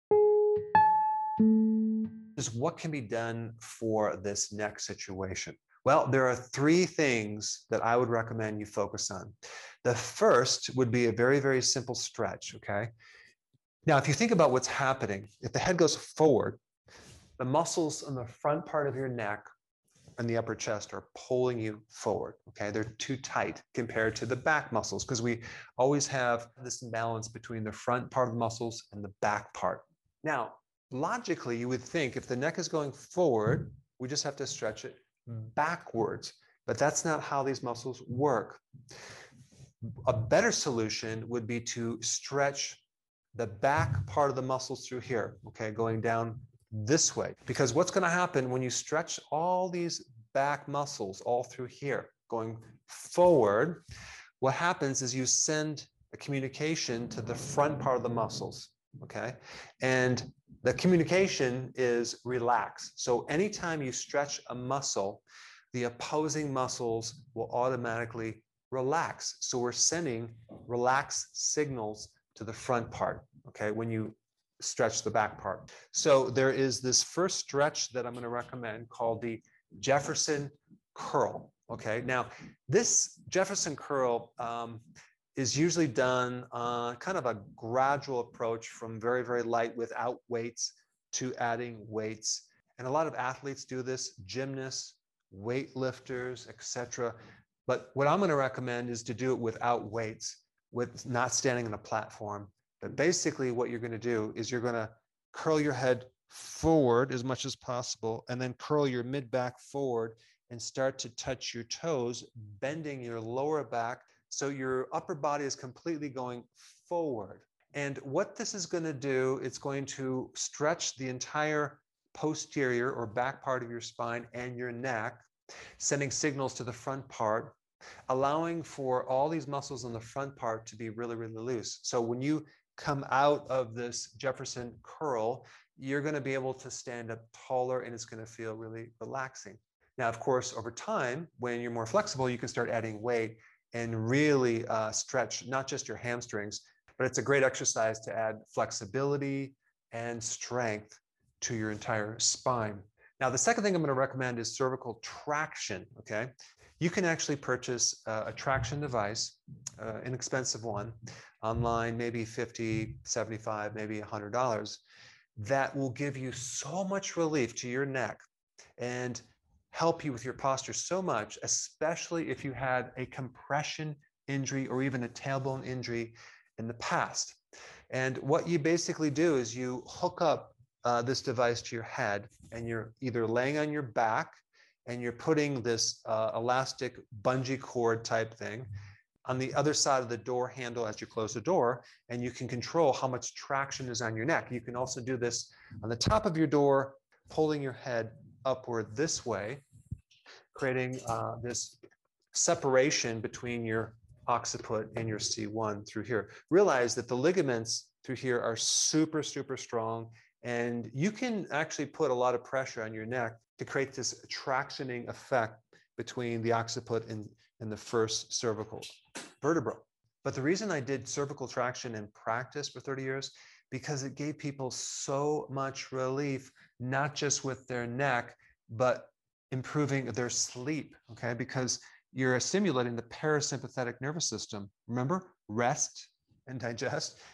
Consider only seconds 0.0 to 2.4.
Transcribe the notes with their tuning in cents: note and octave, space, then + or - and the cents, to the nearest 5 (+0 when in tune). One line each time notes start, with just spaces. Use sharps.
G#4 +15
A5 -30
A3 -5